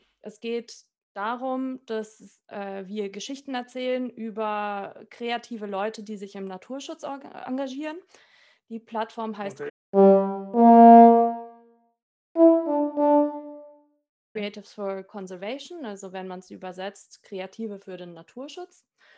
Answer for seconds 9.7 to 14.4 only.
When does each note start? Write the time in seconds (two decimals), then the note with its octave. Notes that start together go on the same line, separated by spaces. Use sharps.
9.94 G3
10.55 A#3
12.36 E4
12.67 D4
12.97 D4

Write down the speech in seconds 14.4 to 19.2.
Creatives for Conservation, also wenn man es übersetzt, Kreative für den Naturschutz.